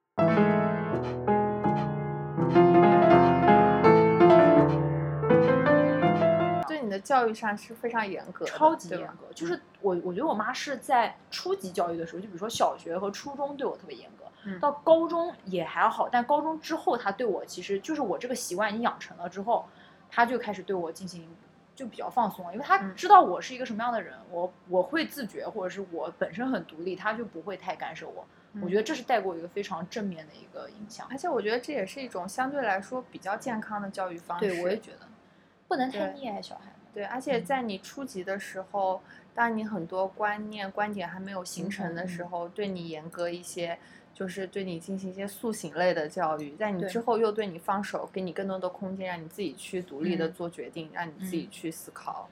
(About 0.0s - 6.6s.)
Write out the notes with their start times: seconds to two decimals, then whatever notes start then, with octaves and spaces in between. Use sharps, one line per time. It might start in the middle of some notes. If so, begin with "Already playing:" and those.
0.18 G#2 E3 E4 E5
0.28 A3 A4
0.37 G#3 G#4
0.91 E2 B2
1.27 G#3 G#4
1.64 F2 D3 G#3 G#4
2.37 F2 C3 E3
2.55 F3 F4
2.74 F3 F4
2.83 G#3 G#4
2.92 F3 F4
3.02 E4
3.10 E2 C3 E3 F3 F4
3.42 F4
3.48 G#3 G#4
3.83 A2 E3 A3 A4
4.20 F3 F4
4.30 E4
4.39 D4
4.47 E4
4.57 E2 D3
5.23 A4
5.30 A2 E3 B3 B4
5.48 C4 C5
5.66 D4 D5
6.02 G#2 E3 F4 F5
6.21 E4 E5
6.40 F4 F5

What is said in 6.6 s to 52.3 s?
就对你的教育上是非常严格，超级严格，就是我我觉得我妈是在初级教育的时候，就比如说小学和初中对我特别严格，嗯到高中也还好，但高中之后她对我其实就是我这个习惯已经养成了之后，她就开始对我进行就比较放松了，因为她嗯知道我是一个什么样的人，我我会自觉或者是我本身很独立，他就不会太干涉我。我觉得这是带给我一个非常正面的一个影响。而且我觉得这也是一种相对来说比较健康的教育方式。对，我也觉得不能太溺爱小孩。对，而且嗯在你初级的时候，当你很多观念、观点还没有形成的时嗯候，对你严格一些，就是对你进行一些塑形类的教育，在你之后又对你放手，给你更多的空间，让你自己去独立的嗯做决定，让你自己嗯去思考。